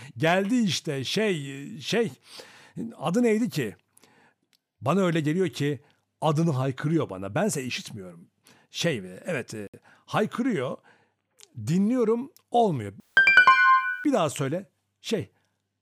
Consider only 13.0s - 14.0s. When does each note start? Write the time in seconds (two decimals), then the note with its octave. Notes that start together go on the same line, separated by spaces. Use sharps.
13.17 G6
13.27 D7
13.37 F#6
13.47 C6